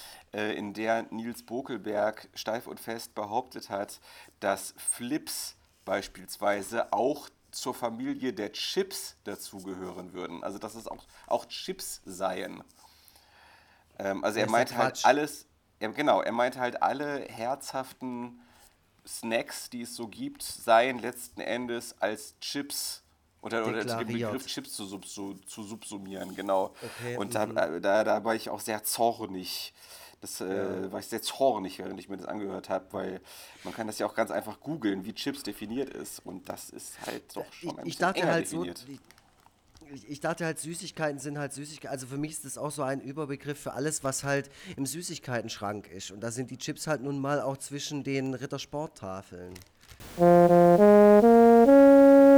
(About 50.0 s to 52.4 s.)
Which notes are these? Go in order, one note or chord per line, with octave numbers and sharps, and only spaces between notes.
F3
F3
G#3
A#3
C#4